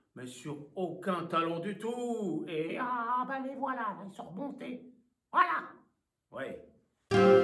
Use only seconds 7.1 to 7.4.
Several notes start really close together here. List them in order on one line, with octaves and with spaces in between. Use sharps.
G4 F4 C4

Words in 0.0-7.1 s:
Mais sur aucun talon du tout. Et ah, ben les voilà, là, ils sont remontés. Voilà. Ouais.